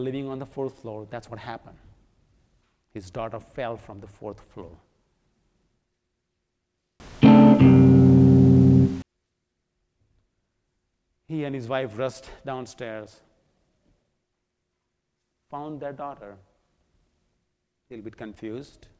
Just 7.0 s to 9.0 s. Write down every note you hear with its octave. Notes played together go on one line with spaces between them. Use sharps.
C#3 A3 C4 D4
C2 F#2 C3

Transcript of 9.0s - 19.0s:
He and his wife rushed downstairs found their daughter. A little bit confused,